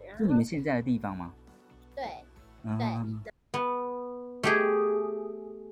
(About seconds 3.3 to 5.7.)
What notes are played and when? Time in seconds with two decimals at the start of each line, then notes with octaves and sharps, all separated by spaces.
3.54 B3
4.43 A3 G4 G#4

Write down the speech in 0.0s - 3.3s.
然后是你们现在的地方吗？对，嗯、对。